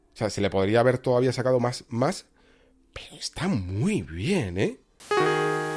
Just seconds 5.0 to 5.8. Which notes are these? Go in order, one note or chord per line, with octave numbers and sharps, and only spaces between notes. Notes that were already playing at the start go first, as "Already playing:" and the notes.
G#4
F#4
D#3
G#4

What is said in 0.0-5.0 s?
O sea, se le podría haber todavía sacado más, más, pero está muy bien, ¿eh?